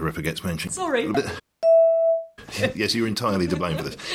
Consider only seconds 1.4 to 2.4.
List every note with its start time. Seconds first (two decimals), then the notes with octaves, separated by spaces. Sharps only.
1.63 E5